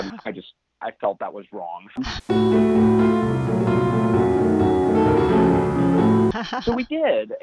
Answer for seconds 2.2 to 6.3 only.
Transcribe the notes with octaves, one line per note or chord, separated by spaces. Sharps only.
A2 F#4
A3 F#4
A2 F#4
A3 F4
C2
A#2 F#3 A3
F#4
C2 F4
A#2 F#3 A3
F4
F#2 F#4
D#3 A3
F#2 F#4
D#3 A3
A4
C#2 A#3 A#4
F#4
C#3 F3 A3 A4
F#4
C#2
C#3 F3
A4
A2 F#4